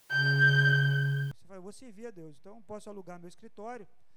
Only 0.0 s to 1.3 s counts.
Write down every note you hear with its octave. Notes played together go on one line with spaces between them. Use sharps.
C#3 G6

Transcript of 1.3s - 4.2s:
Você fala, eu vou servir a Deus, então posso alugar meu escritório,